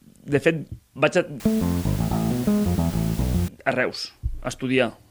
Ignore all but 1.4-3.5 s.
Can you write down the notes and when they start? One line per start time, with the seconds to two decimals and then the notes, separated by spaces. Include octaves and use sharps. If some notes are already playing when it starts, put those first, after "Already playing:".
1.45 A3
1.61 F2
1.85 G1
1.99 A1
2.11 A1
2.31 B2
2.47 G#3
2.66 F2
2.78 E2
2.93 A1
3.19 B1
3.34 F2